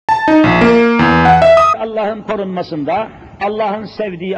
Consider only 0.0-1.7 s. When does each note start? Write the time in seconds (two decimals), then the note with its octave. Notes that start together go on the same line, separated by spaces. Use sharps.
0.09 A5
0.28 D#4
0.44 A#1
0.61 A#3
0.99 E2
1.25 F#5
1.42 E5
1.57 D#6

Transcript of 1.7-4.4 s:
Allah'ın korunmasında, Allah'ın sevdiği,